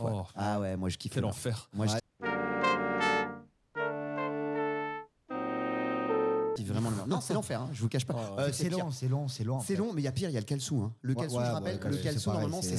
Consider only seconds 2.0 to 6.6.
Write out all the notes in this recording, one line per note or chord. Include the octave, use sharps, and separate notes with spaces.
F#2 D3 G3 A#3 A#4
C5
A4
D3 A3 D4 A#4
C5
A4
A#2 F#3 C4 D#4
A4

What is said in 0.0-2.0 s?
ouais. Oh. Ah ouais, moi je kiffe. Quel le Murph. enfer. Moi je Ouais.